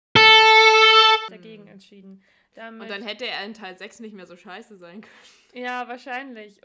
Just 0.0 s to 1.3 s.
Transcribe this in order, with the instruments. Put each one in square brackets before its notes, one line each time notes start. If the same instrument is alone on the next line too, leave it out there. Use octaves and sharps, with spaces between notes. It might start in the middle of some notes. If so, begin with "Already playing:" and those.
[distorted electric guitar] A4